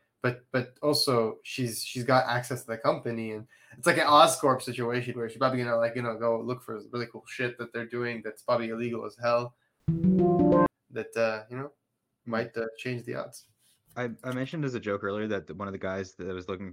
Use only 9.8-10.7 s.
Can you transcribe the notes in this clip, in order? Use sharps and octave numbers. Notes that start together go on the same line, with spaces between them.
E3
F#3
F4
D4
C5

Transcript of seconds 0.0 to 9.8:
But but also she's she's got access to the company, and it's like an Oscorp situation where she's probably gonna like you know go look for really cool shit that they're doing that's probably illegal as hell.